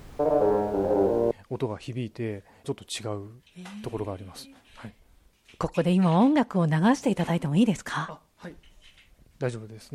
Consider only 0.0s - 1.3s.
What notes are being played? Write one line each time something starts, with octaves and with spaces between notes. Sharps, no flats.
D3
D#3
D3
G#2
G2
F2
G#2
G2
A#2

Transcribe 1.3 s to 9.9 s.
音が響いて、ちょっと違うところがあります。はい。ここで今音楽を流していただいてもいいですか？あ、はい。大丈夫です。